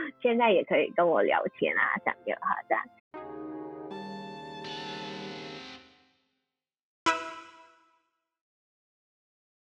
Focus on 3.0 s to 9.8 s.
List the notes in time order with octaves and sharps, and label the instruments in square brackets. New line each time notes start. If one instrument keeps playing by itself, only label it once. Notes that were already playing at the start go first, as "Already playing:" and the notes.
[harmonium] D#2 C#3 [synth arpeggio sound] D#4 F#4 G#4
[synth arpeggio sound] G3 [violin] A5
[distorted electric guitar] C4 F#5
[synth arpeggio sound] E4 B4 E5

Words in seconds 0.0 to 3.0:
现在也可以跟我聊天啊，讲电话这样。